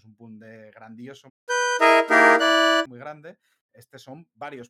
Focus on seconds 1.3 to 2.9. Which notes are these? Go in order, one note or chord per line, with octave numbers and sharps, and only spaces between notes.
B4 G6
E4 G#4 A#4 D#5 E5 A#5
A#3 D#4 E4 G4 G#4 A#4
E4 D5 F#6